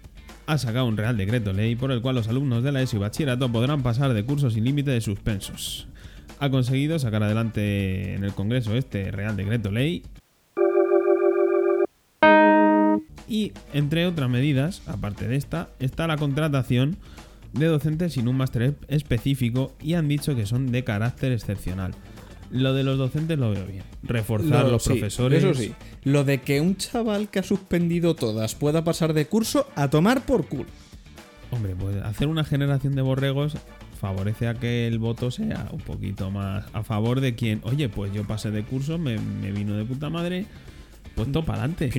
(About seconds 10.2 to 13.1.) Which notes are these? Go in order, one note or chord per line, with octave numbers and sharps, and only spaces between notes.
F4 G4 D5
G#3 D#4